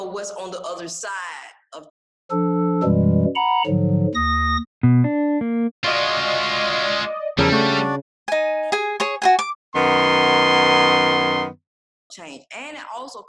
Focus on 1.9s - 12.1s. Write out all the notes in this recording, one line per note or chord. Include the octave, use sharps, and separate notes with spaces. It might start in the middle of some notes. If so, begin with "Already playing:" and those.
F3 D4 A4
F#2 B2 E3 G3 G#3
F#5 A#5 B5
G#2 D3 F3 F#3
D#2 D#6 A#6
B2
D4
A#3
G#3 F4 F#4 D5 D#5 F5
E2 C#3 F3 G3 E4 A4 A#4
A3 D4 F#4 D5
D#4 G#5
G#4 G#5
G#4 C#5 C#6
F#4 G#4 G#5
D6
F#2 D#3 B3 C6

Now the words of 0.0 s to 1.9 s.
what's on the other side of